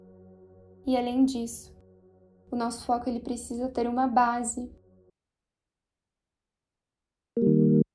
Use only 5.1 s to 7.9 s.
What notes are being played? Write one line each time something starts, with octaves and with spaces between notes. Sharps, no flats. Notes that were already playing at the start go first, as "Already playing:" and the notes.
D#3 G3 A#3